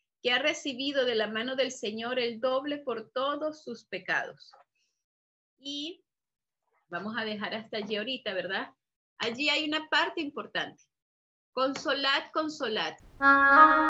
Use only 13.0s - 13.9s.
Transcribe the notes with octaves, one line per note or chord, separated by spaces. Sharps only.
C#4
C#4
D#4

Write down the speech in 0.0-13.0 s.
que ha recibido de la mano del Señor el doble por todos sus pecados. Y vamos a dejar hasta allí ahorita, ¿verdad? Allí hay una parte importante. Consolad, consolad.